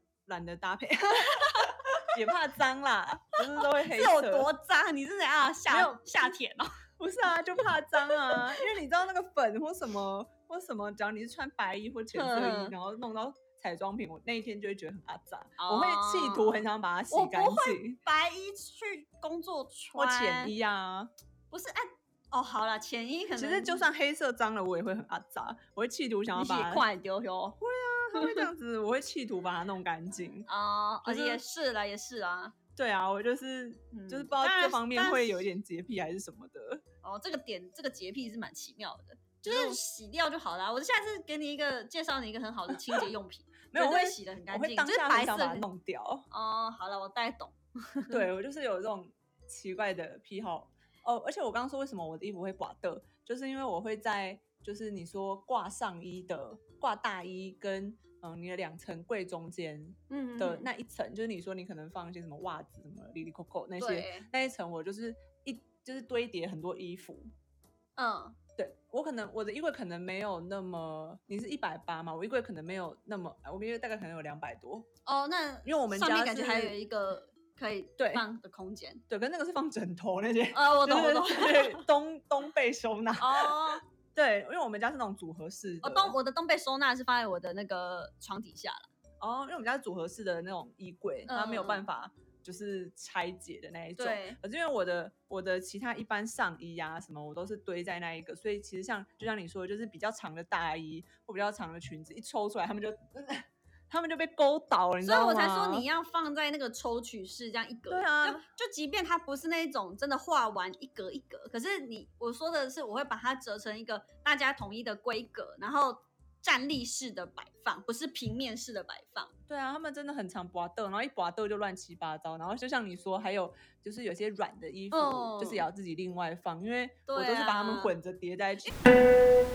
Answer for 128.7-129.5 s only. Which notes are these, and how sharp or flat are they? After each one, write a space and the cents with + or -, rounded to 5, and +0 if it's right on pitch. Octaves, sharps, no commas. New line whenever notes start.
B3 +15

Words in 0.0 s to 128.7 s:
懒得搭配，也怕脏啦，不是都会黑是有。多脏？你是怎样没夏有夏天哦？不是啊，就怕脏啊，因为你知道那个粉或什么或什么，只要你是穿白衣或浅色衣，嗯然后弄到彩妆品，我那一天就会觉得很阿杂，哦我会企图很想把它洗干净我不会。白衣去工作或穿，浅衣啊，不是哎哦，好了，浅衣可能其实就算黑色脏了，我也会很阿杂，我会企图想要你把它，洗快丢丢它会这样子，我会企图把它弄干净。啊，可是也是啦，也是啊。对啊，我就是、嗯就是不知道这方面会有一点洁癖还是什么的。哦，这个点这个洁癖是蛮奇妙的，就是洗掉就好啦。我下次给你一个介绍你一个很好的清洁用品， 没有，我会洗的很干净，就是白色下很想把它。弄掉。哦，好了，我大概懂。对我就是有这种奇怪的癖好哦。而且我刚刚说为什么我的衣服会挂的，就是因为我会在就是你说挂上衣的挂大衣跟嗯你的两层柜中间嗯的那一层，就是你说你可能放一些什么袜子什么 Lily Coco 那些，那一层，我就是一 就是堆叠很多衣服。嗯，对我可能我的衣柜可能没有那么，你是一百八嘛，我衣柜可能没有那么，我衣柜大概可能有两百多，哦，那因为我们上面家是感觉还有一个可以对放的空间。对，跟那个是放枕头那些，呃，我懂，我懂。就是 对东东被收纳，哦，对，因为我们家是那种组合式的，我东我的东被收纳是放在我的那个床底下了。哦，因为我们家是组合式的那种衣柜，嗯它没有办法就是拆解的那一种。可是因为我的我的其他一般上衣啊什么，我都是堆在那一个，所以其实像就像你说的，就是比较长的大衣或比较长的裙子，一抽出来，他们就他们就被勾倒了，你知道吗？所以我才说你要放在那个抽取式，这样一格。对啊就就即便它不是那一种真的画完一格一格，可是你我说的是，我会把它折成一个大家统一的规格，然后站立式的摆放，不是平面式的摆放。对啊，他们真的很常拔豆，然后一拔豆就乱七八糟。然后就像你说，还有就是有些软的衣服，嗯就是也要自己另外放，因为我都是把它们混着叠在一起。